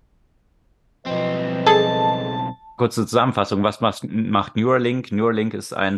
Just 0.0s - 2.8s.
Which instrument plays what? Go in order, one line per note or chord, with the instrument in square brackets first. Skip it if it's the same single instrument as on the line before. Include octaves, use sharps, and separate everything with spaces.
[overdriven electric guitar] B1 C4 [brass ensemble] F3 B4 D#5
[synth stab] G#4 A4 [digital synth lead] A5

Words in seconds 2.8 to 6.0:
kurz zur Zusammenfassung. Was macht Neuralink? Neuralink ist ein